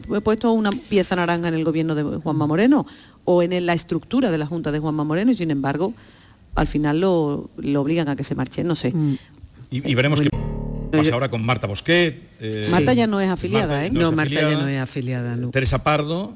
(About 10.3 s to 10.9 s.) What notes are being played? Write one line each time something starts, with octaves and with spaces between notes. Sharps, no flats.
D1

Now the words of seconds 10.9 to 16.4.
qué pasa yo- ahora con Marta Bosquet. eh, Marta ya no es afiliada, Marta ¿eh? no Marta ya no es afiliada, no. Teresa Pardo,